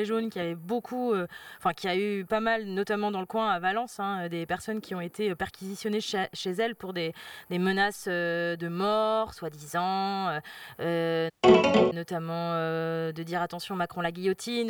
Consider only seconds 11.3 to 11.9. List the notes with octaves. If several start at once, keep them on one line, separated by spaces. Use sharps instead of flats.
B2 A3 F#4
E4
C#4
B2 A3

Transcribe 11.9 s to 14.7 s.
notamment euh, de dire attention Macron la guillotine,